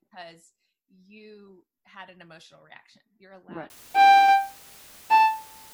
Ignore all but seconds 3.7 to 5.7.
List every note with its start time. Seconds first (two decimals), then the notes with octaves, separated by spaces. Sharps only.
3.96 G5
5.10 A5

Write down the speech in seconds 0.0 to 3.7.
because you had an emotional reaction you're allowed right.